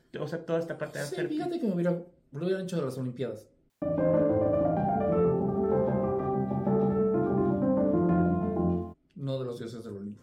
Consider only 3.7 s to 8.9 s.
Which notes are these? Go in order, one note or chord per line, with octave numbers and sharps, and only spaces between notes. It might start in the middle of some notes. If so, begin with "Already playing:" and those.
A1 D5
A1 C5
A3 D4
A2 C5
D5
A1
D5
A1 F5
C2 G5
A3 F5
D5
F3 A4
C3 G4
C2
G4
A3
A4
C2 C5
C2 C5
G3 G4
C3 G4
C2
C2
C2 A4
C2
A4
A3
C3 F4
C2 G4
F4
C2 D4
G1 C4
A3 D4
F3 F4
F2 F4
G1
A3
F2 F4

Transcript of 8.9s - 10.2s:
no de los dioses del Olimpo.